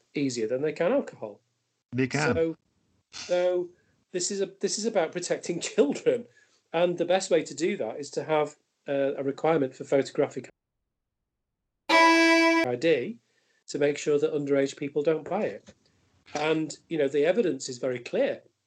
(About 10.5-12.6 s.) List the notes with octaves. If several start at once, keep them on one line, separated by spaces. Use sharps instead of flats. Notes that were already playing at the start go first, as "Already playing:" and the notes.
E4